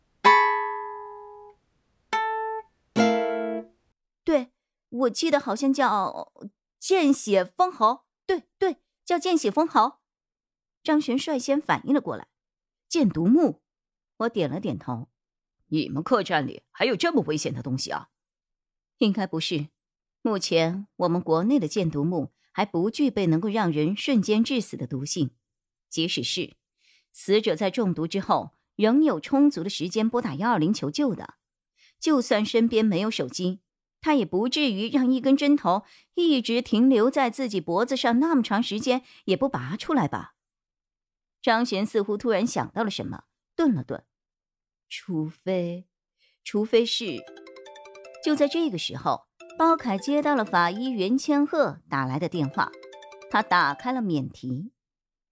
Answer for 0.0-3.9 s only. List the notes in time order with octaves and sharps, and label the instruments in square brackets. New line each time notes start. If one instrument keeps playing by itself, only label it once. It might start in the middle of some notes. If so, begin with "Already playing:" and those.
[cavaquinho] G#4 A5 B5 C#6
A4
[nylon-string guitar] A3 E4 A#4 D5 E5 F5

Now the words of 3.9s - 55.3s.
对，我记得好像叫见血封喉。对对，叫见血封喉。张璇率先反应了过来，箭毒木。我点了点头。你们客栈里还有这么危险的东西啊？应该不是。目前我们国内的箭毒木还不具备能够让人瞬间致死的毒性。即使是死者在中毒之后，仍有充足的时间拨打幺二零求救的。就算身边没有手机。他也不至于让一根针头一直停留在自己脖子上那么长时间也不拔出来吧？张璇似乎突然想到了什么，顿了顿，除非，除非是……就在这个时候，包凯接到了法医袁千鹤打来的电话，他打开了免提。